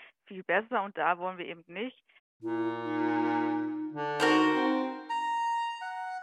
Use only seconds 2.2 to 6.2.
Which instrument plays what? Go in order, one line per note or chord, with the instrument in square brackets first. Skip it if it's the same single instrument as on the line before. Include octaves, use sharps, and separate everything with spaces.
[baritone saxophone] A#2 [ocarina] E4
[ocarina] D#4
[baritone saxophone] D3
[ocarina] D#4 [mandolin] F#4 A#4 C5
[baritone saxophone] C4 [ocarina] D#4
[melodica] A#5
F#5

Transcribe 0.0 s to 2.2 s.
viel besser und da wollen wir eben nicht,